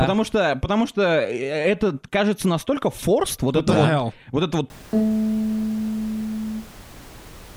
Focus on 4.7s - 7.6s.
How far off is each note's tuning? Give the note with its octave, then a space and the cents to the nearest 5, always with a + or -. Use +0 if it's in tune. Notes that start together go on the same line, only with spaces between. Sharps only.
A3 -20